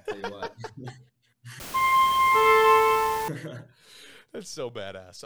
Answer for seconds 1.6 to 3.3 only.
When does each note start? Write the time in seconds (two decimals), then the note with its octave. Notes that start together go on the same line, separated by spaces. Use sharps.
1.74 C6
2.31 A4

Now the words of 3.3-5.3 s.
that's so badass.